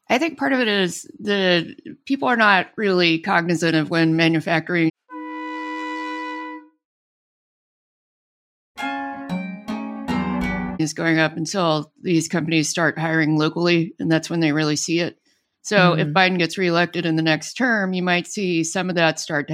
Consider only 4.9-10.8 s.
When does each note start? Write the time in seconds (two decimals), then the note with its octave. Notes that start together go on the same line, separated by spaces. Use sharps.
5.11 D#4 B4
8.78 C#4 F4 G#5 A5
9.30 F#3 G#3 G5
9.68 A3 C#4 D#4 G4
10.08 E2 F#3 G3 C4 D4 C5 A#5
10.41 G#1 F#4 G4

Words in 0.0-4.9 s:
I think part of it is the people are not really cognizant of when manufacturing